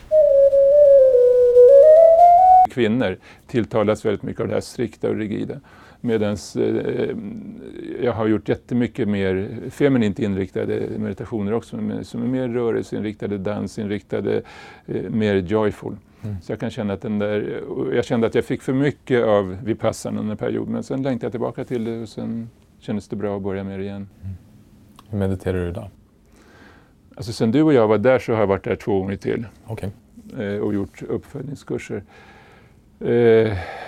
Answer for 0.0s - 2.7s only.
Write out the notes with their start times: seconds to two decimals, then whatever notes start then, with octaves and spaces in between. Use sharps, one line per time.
0.12 D#5
0.21 D5
0.30 C#5
0.51 C#5
0.72 D5
0.85 C#5
0.99 C5
1.13 B4
1.55 B4
1.69 C#5
1.83 D#5
1.97 E5
2.18 F5
2.38 F#5